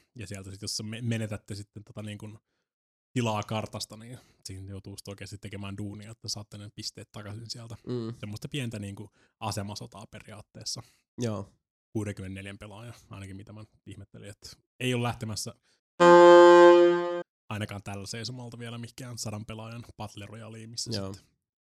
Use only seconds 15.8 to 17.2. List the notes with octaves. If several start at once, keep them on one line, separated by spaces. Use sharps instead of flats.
F3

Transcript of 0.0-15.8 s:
Ja sieltä sitten, jos menetätte sitten tota niinku tilaa kartasta, niin siinä joutuu oikeasti tekemään duunia, että saatte ne pisteet takaisin sieltä. Mm. Semmoista pientä niinku asemasotaa periaatteessa. Joo. 64 pelaaja, ainakin mitä mä ihmettelin, että ei ole lähtemässä